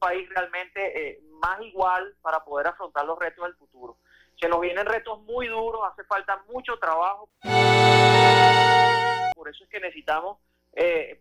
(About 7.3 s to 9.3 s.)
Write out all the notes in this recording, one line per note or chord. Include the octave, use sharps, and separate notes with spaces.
A#2 G3 A4 F#5
A#4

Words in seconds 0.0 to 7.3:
país realmente eh, más igual para poder afrontar los retos del futuro. Se nos vienen retos muy duros, hace falta mucho trabajo,